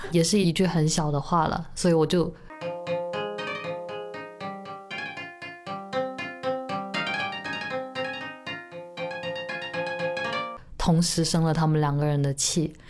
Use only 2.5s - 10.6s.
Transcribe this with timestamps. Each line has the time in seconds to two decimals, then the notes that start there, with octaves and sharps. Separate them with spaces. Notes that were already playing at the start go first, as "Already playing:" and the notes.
Already playing: D#4
2.61 F3
2.87 F3
3.13 G#3
3.38 D#4 D#5
3.47 D5
3.55 D#5
3.64 F3
3.89 G#3
4.14 D#4
4.40 G3
4.65 G3
4.91 F4 G5
4.98 G#5
5.05 G5
5.17 F4
5.42 F4
5.66 G3
5.93 C4
6.18 F4
6.43 C4
6.69 G3
6.94 D#4 F5
7.07 G5
7.14 G#5
7.19 G3 G5
7.32 A#5
7.44 D#4 G#5
7.53 A#5
7.61 G#5
7.70 C4
7.95 C4 A#5
8.04 G#5
8.13 A#5
8.21 D#4
8.46 F4 A#5
8.72 F3
8.97 F3 G5
9.11 G#5
9.23 F3 A#5
9.35 A#5
9.49 F4 G#5
9.62 A#5
9.73 F3 G#5
9.86 G#5
9.99 F3 G#5
10.17 G#5
10.24 A#3
10.33 D5